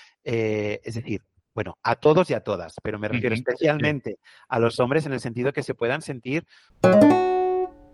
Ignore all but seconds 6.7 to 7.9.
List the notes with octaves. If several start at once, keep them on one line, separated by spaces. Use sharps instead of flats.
F#3
G#3
D4
F#4